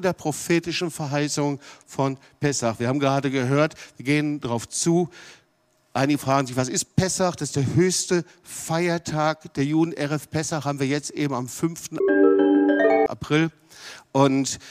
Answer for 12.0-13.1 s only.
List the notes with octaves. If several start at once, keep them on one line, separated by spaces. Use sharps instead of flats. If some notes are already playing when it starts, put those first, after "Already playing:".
Already playing: G4
D4 D5
A#4
D4 C#5
D4
C#5 D5
A4 E5
G5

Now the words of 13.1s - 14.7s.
April. Und